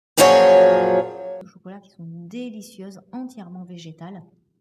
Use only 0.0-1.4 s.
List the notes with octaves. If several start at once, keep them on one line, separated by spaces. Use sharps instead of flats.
F#2 A#2 F3 F#3 G#4 C#5